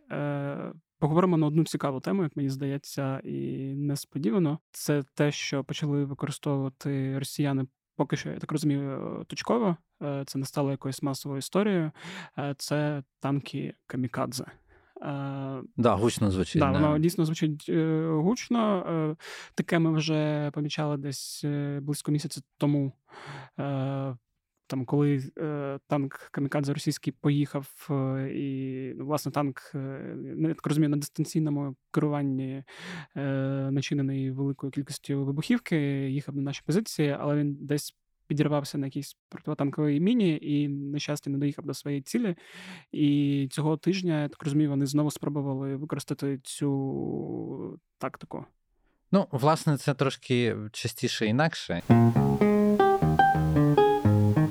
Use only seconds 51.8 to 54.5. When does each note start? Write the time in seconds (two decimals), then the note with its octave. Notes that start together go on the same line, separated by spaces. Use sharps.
51.90 A#2
52.16 C#2
52.41 G#3
52.80 G4
53.02 D#2
53.19 G5
53.35 D#2
53.56 D3
53.78 G#4
54.05 G#2
54.36 D#3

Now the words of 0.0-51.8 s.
Е, Поговоримо на одну цікаву тему, як мені здається, і несподівано. Це те, що почали використовувати росіяни. Поки що, я так розумію, точково. Е, це не стало якоюсь масовою історією. Е, це танки Камікадзе. Так, да, гучно звучить. Да, Воно дійсно звучить е, гучно. Таке ми вже помічали десь близько місяця тому там, коли е, танк Камікадзе російський поїхав, е, і ну, власне танк, е, я так розумію, на дистанційному керуванні е, начинений великою кількістю вибухівки, їхав на наші позиції, але він десь. Підірвався на якійсь противотанковій міні і, на щастя, не доїхав до своєї цілі. І цього тижня, я так розумію, вони знову спробували використати цю тактику. Ну, власне, це трошки частіше інакше.